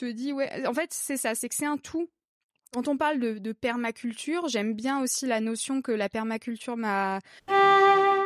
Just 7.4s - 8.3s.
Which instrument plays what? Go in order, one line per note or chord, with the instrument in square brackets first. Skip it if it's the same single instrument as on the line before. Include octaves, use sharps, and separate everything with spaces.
[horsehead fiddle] G4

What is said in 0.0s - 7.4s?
te dis, ouais, en fait, c'est ça, c'est que c'est un tout. Quand on parle de, permaculture, j'aime bien aussi la notion que la permaculture m'a,